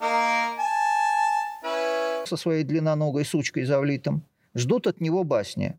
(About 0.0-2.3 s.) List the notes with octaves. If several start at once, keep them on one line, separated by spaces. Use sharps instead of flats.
A#3 D#4 A#4
G#5 A5
C#4 E4 B4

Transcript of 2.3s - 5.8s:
со своей длинноногой сучкой завлитым. Ждут от него басни,